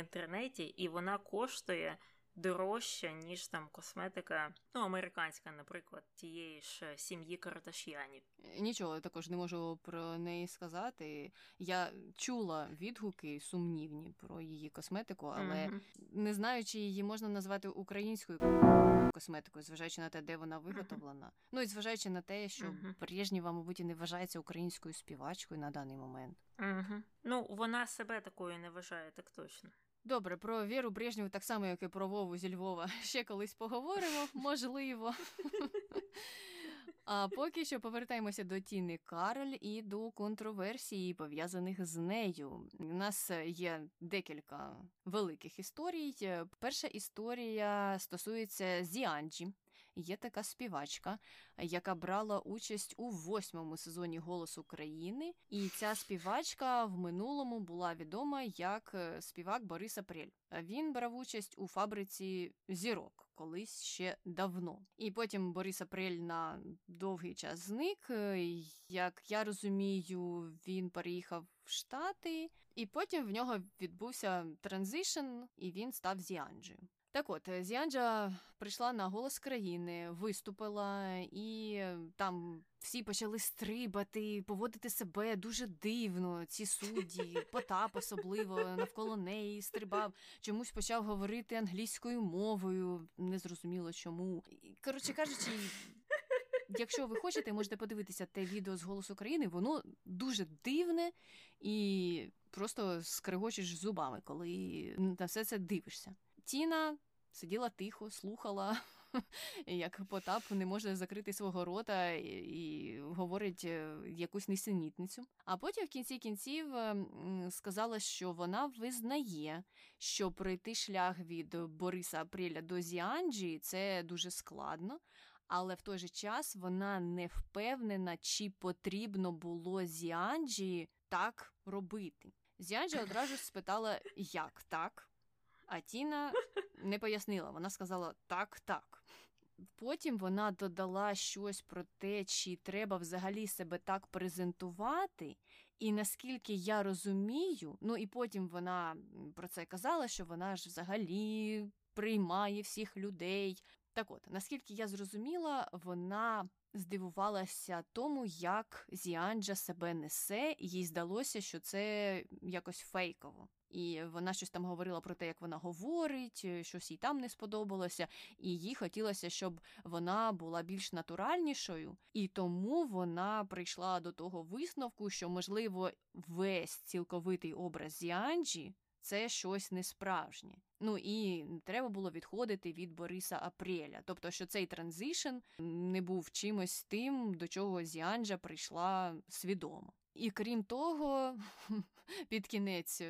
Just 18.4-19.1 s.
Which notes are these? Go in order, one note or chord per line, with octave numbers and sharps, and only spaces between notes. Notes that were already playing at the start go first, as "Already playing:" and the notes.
Already playing: F#3 B3 E4
B1 B2